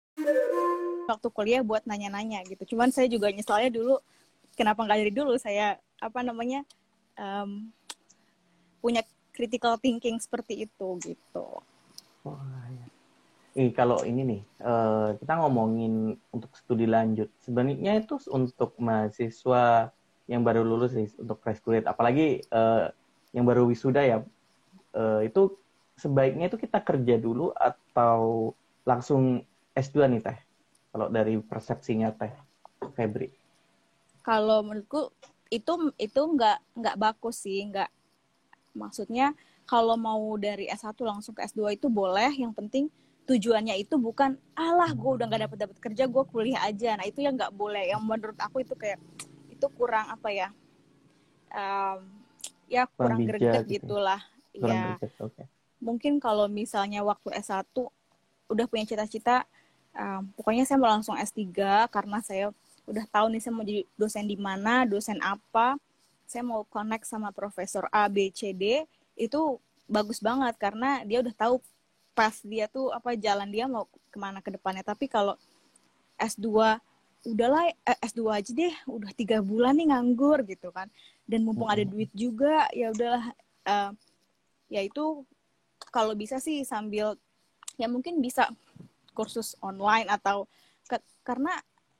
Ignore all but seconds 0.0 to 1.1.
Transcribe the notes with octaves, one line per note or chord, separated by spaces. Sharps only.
D#4
D5
C5
B4
F4